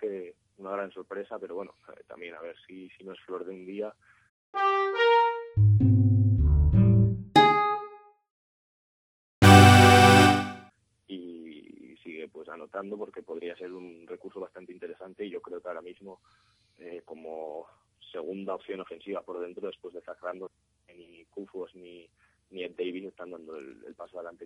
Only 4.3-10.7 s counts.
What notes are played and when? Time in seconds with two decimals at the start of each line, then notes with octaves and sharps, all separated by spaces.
4.54 G4
4.94 A#4
5.57 G#2
5.80 G#2 B2 B3 C4
6.38 F1 D2
6.72 E1 A2 F#3 G3
7.36 G#4
9.42 G2 B2 F#5 G5 D6 E7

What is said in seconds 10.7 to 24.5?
y, sigue pues anotando porque podría ser un recurso bastante interesante y yo creo que ahora mismo eh, como segunda opción ofensiva por dentro después de Zacrando ni Kufos ni, ni Ed Davis están dando el, el paso adelante